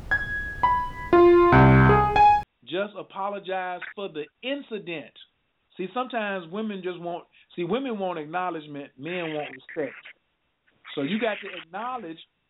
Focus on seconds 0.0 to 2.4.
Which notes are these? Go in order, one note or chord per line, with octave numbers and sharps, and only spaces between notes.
G#6
B5
F4
C2
G#4
G#5